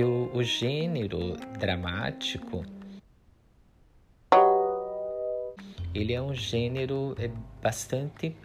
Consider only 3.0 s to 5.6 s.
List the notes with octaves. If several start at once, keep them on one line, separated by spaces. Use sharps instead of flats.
F#3 G4 B4 D#5